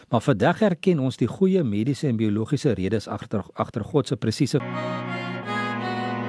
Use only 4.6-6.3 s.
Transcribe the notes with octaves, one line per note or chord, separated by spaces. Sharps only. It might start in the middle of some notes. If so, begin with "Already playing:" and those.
Already playing: B2 F#3 C#4
D#4 D#5
F4 F5
A#2 G#3 B3 G#4 G#5
F#4 F#5